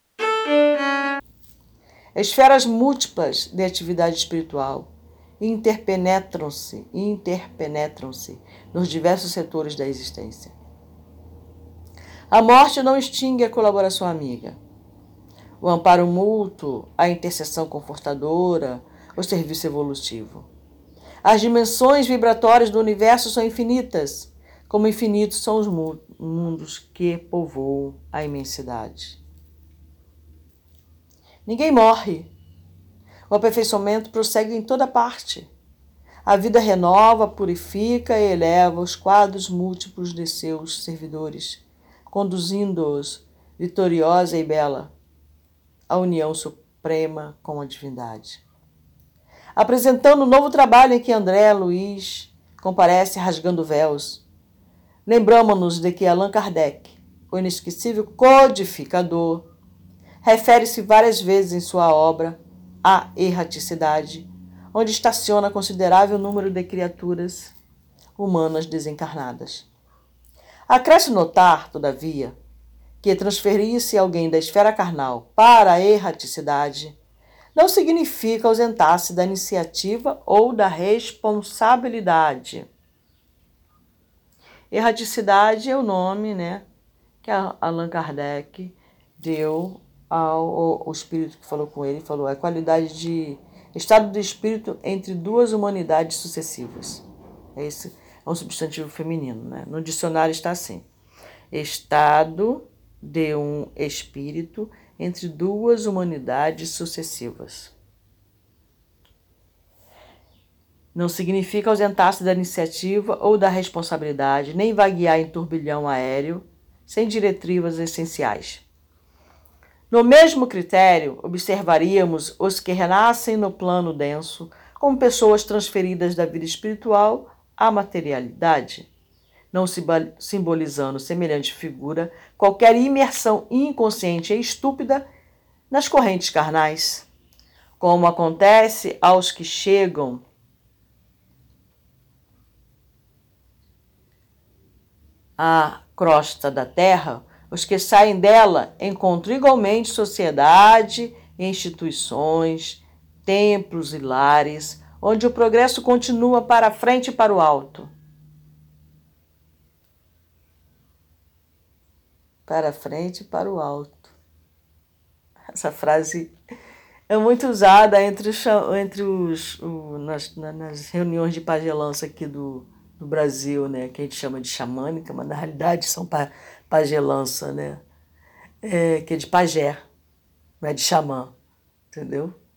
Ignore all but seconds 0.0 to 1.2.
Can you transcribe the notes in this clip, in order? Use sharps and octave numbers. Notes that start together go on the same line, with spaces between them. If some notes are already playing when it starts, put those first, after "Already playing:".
A4
D4
C#4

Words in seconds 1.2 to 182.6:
Esferas múltiplas de atividade espiritual interpenetram-se interpenetram-se nos diversos setores da existência. A morte não extingue a colaboração amiga. O amparo mútuo, a intercessão confortadora, o serviço evolutivo. As dimensões vibratórias do universo são infinitas, como infinitos são os mundos que povoam a imensidade. Ninguém morre. O aperfeiçoamento prossegue em toda parte. A vida renova, purifica e eleva os quadros múltiplos de seus servidores, conduzindo-os, vitoriosa e bela, à união suprema com a divindade. Apresentando um novo trabalho em que André Luiz comparece rasgando véus, lembramos-nos de que Allan Kardec, o inesquecível codificador, refere-se várias vezes em sua obra à erraticidade, onde estaciona considerável número de criaturas humanas desencarnadas. Acresce notar, todavia, que transferir-se alguém da esfera carnal para a erraticidade não significa ausentar-se da iniciativa ou da responsabilidade. Erraticidade é o nome né, que Allan Kardec deu ao, ao, espírito que falou com ele, falou a é qualidade de estado de espírito entre duas humanidades sucessivas. Esse é um substantivo feminino, né? No dicionário está assim: estado de um espírito entre duas humanidades sucessivas. Não significa ausentar-se da iniciativa ou da responsabilidade, nem vaguear em turbilhão aéreo sem diretivas essenciais. No mesmo critério, observaríamos os que renascem no plano denso como pessoas transferidas da vida espiritual à materialidade, não simbolizando semelhante figura qualquer imersão inconsciente e estúpida nas correntes carnais, como acontece aos que chegam à crosta da terra os que saem dela encontram igualmente sociedade, instituições, templos e lares, onde o progresso continua para frente e para o alto. Para frente e para o alto. Essa frase é muito usada entre os, entre os o, nas, nas reuniões de pagelança aqui do, do Brasil, né, que a gente chama de xamânica, mas na realidade são pa, pagelança, né, é, que é de pajé, não é de xamã, entendeu?